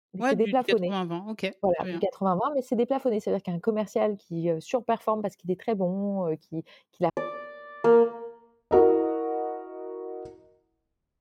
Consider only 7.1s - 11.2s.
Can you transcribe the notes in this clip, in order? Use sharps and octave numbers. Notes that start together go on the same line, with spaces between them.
D5
A#3
E4 F#4 A#4 D#5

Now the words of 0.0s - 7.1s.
Ouais, c'est déplafonné. 80-20, ok. Voilà, 80-20, mais c'est déplafonné. C'est-à-dire qu'un commercial qui euh, surperforme parce qu'il est très bon, euh, qu'il qui a